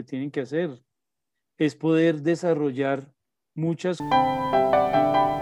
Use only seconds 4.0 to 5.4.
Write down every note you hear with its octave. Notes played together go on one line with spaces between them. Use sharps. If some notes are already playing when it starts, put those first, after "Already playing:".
Already playing: D3 A5
C4 G5 B5
G3 E5 G5
D5 F#5
D3 E5 G5
G5 B5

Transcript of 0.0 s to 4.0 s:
tienen que hacer, es poder desarrollar muchas